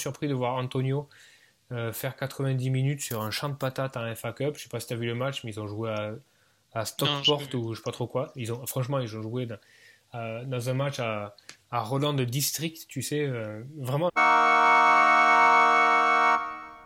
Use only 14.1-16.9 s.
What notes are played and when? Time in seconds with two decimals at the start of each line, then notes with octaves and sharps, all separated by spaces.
14.16 A#3 D#4 A#4 F#5 C#6 E6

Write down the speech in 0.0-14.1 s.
surpris de voir Antonio faire 90 minutes sur un champ de patates en FA Cup. Je sais pas si tu as vu le match, mais ils ont joué à, à Stockport ou je sais pas trop quoi. Ils ont, franchement, ils ont joué dans, dans un match à, à Roland de District, tu sais, euh, vraiment